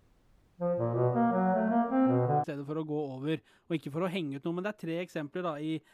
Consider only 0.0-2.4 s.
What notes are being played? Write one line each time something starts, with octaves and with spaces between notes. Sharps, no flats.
F3
A#2
B2
A#3
F#3
A3
A#3
C4
B2
D3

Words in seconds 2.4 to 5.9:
stedet for å gå over. Og ikke for å henge ut noe, men det er tre eksempler da i